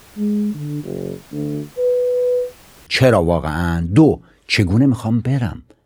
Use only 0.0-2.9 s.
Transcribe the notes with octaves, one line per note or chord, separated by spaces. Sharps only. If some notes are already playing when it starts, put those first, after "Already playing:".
G#3
D3
F#1
D2
B4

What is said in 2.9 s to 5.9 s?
چرا واقعا؟ دو چگونه می‌خوام برم؟